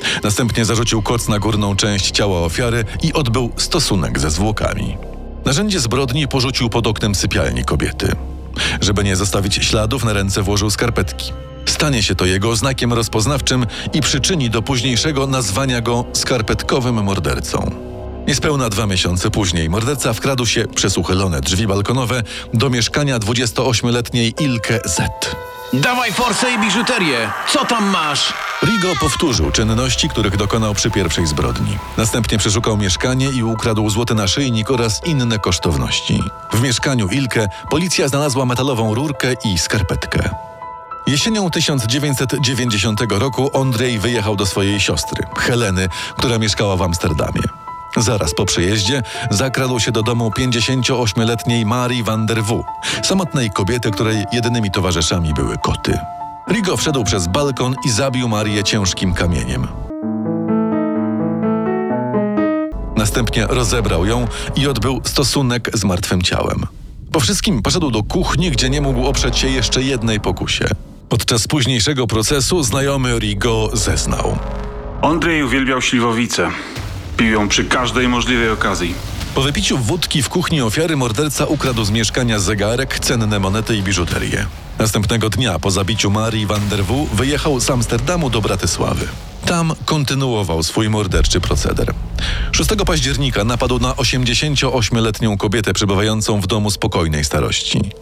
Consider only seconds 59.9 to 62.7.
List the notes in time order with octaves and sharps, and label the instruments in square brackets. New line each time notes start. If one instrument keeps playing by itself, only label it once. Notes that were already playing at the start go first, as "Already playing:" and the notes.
Already playing: [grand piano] D#4
A2
E3
A3
D#4
A2
E3
A3
F#4
B2
G#3
D#4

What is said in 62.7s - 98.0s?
Następnie rozebrał ją i odbył stosunek z martwym ciałem. Po wszystkim poszedł do kuchni, gdzie nie mógł oprzeć się jeszcze jednej pokusie. Podczas późniejszego procesu znajomy Rigo zeznał. Andrzej uwielbiał śliwowicę. Pił ją przy każdej możliwej okazji. Po wypiciu wódki w kuchni ofiary morderca ukradł z mieszkania zegarek, cenne monety i biżuterię. Następnego dnia po zabiciu Marii van der W wyjechał z Amsterdamu do Bratysławy. Tam kontynuował swój morderczy proceder. 6 października napadł na 88-letnią kobietę przebywającą w domu spokojnej starości.